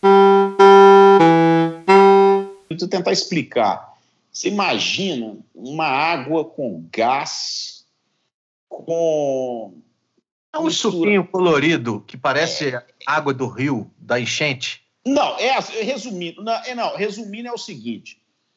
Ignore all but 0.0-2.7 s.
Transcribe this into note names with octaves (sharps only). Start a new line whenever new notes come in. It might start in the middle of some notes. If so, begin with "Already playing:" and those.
G3
G3
E3
G3